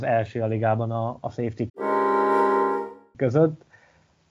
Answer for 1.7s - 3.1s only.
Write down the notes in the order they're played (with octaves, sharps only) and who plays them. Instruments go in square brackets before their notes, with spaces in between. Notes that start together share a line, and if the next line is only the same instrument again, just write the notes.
[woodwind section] C#2 G2 G#3 C#4 G4 A#4